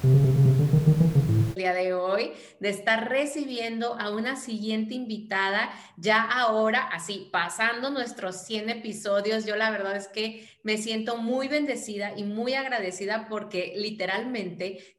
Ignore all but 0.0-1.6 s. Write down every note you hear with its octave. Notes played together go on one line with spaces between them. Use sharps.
C3
C#3
C3
C#3
C3
D3
D#3
D#3
E3
C#3
A2